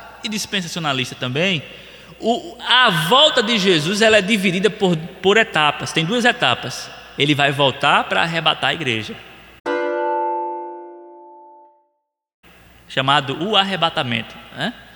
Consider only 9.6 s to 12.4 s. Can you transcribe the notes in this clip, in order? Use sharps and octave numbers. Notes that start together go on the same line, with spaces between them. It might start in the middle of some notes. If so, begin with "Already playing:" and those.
D4 F4 B4 C5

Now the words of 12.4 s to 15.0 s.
chamado o arrebatamento. Né?